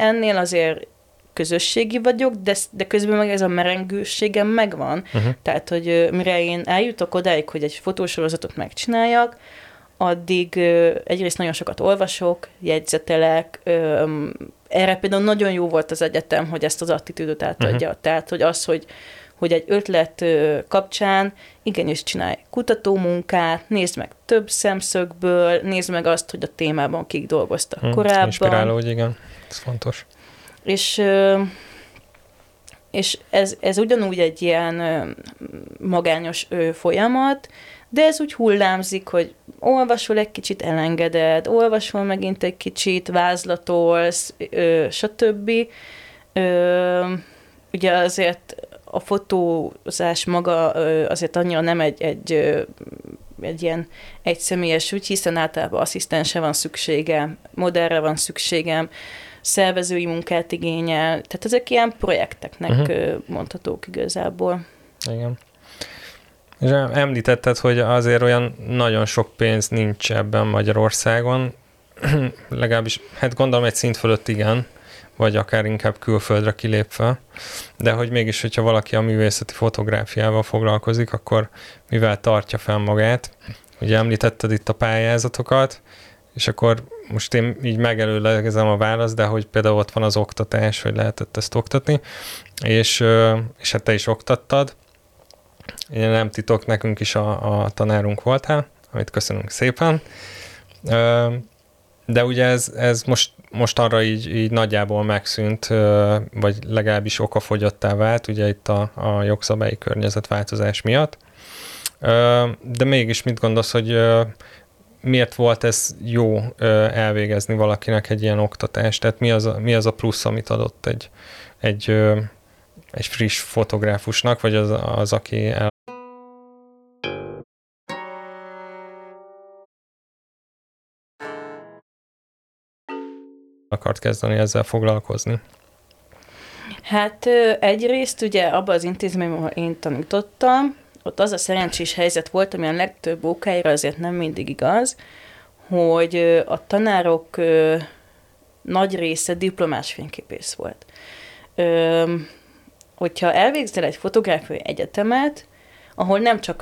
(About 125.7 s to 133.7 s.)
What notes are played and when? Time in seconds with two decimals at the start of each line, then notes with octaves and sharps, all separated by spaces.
125.88 B3
127.04 G1 A#2 G5 G#5
127.89 F#3 G3 C#5 A#5
131.20 A#2 D3 E3 G#3
132.89 C#4 F#4 A4 B4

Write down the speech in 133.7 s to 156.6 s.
akart kezdeni ezzel foglalkozni? Hát egyrészt ugye abban az intézményben, ahol én tanítottam, ott az a szerencsés helyzet volt, ami a legtöbb okáira azért nem mindig igaz, hogy a tanárok nagy része diplomás fényképész volt hogyha elvégzel egy fotográfiai egyetemet, ahol nem csak